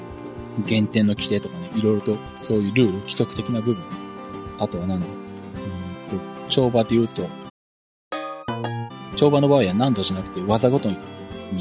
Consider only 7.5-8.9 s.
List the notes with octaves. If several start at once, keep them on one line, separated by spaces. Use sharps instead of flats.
D#3 C#5 D#6
A#2 B4
A#4 G#5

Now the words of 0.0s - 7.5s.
減点の規定とかね、いろいろとそういうルール、規則的な部分。あとは何だうんと、跳馬で言うと、